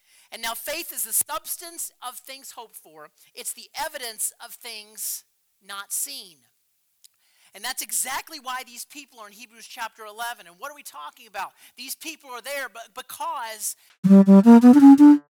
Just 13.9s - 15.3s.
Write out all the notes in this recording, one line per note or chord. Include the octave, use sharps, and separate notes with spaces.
F#3
G3
G3
A#3
B3
D4
C#4
D4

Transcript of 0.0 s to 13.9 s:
And now faith is the substance of things hoped for, it's the evidence of things not seen. And that's exactly why these people are in Hebrews chapter 11. And what are we talking about? These people are there because